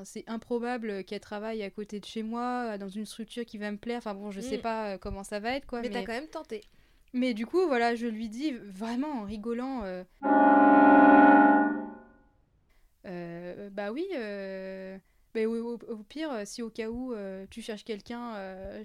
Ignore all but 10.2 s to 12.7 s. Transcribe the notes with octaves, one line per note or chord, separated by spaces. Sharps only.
C3 F#3 G#3 A#3 C#4 D4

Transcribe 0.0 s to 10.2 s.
c'est improbable qu'elle travaille à côté de chez moi, dans une structure qui va me plaire. Enfin bon, je sais Mm. pas comment ça va être, quoi. Mais, Mais, t'as quand même tenté. mais du coup, voilà, je lui dis vraiment en rigolant,